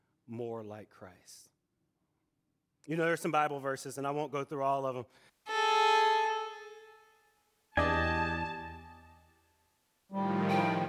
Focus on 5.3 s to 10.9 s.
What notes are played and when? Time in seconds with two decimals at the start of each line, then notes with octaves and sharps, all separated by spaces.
5.49 G#4 A4
7.77 E2 D4 G4 D5 D#5 G#5 A5
10.12 A2 D#3 F3 G3
10.50 G5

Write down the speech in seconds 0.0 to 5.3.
more like Christ. You know, there's some Bible verses, and I won't go through all of them,